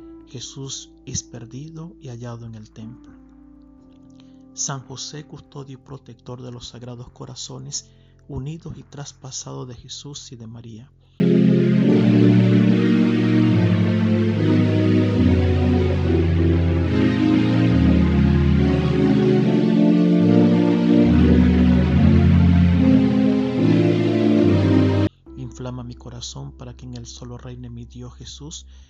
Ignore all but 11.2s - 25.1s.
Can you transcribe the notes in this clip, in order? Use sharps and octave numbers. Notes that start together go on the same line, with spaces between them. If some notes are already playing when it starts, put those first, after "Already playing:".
Already playing: C3 F3 G#3
A#2 F#3 A3 D4
A#2 F#3 A#3 D#4
G#2 F3 A3
G#2 D#3 F#3 B3 D#4
F2 C#3 F#3 B3
F2 C3 E3
A#2 F3 G#3 C4 D#4
D#2 C#3 F3 G#3
C3 D#3 G#3 C#4 F#4
F3 A3 D4
A2 F3 A#3 D4
D#2 C#3 F#3 B3
F2 C#3 F3 A3
B2 G#3 C4
A2 E3 A3 D4 F4
G2 D#3 G3 C4 D#4